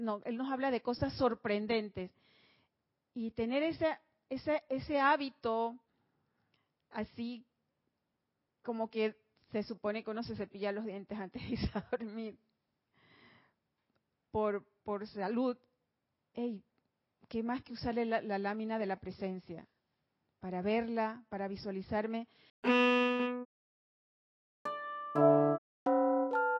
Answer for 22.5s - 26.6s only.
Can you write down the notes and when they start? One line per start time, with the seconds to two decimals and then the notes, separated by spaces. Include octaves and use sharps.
22.65 B3
24.65 D5
25.15 D3 E4
25.86 C#4 C5 F#5 B5 E6
26.31 B4 A5 F6